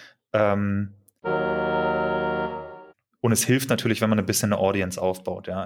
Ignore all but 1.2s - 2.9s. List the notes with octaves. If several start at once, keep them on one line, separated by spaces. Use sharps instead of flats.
D#2 F#3 A#4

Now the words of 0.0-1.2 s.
Ähm,